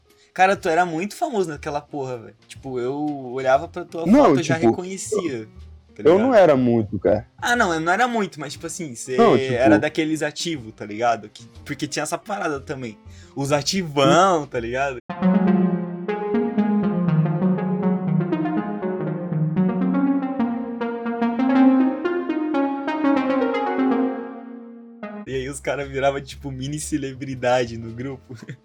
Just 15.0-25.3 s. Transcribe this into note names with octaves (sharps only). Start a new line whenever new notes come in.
F3
F#3
G#3
F3
G#3
A#3
G#3
F3
D#3
F3
F#3
G#3
F#3
D#3
F3
D#4
F4
G#3
F#3
D#3
F3
D#3
F#3
A#3
C4
C#4
C#4
C4
A#3
A#3
A#3
A#3
C4
C#4
C4
D#4
F4
D#4
C#4
D#4
C#4
C4
C#4
A#4
G#4
F#4
C4
A#3
G#3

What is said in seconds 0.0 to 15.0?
Cara, tu era muito famoso naquela porra, velho. Tipo, eu olhava pra tua Não, foto e já tipo, reconhecia. Tá Eu não era muito, cara. Ah, não, eu não era muito, mas tipo assim, você tipo- era daqueles ativos, tá ligado? Que, porque tinha essa parada também. Os ativão, tá ligado?